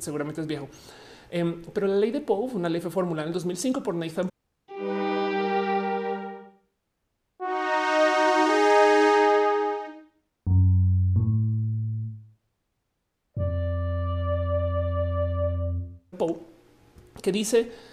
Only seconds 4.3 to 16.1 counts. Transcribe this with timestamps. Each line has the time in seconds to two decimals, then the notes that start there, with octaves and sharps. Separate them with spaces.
4.75 G3 D#4 G4 B4
5.26 G3 A#4
7.42 D#4 F#4
8.48 G#4
10.47 F#2
11.16 A2
13.37 F2 D5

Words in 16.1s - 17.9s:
Poe, que dice,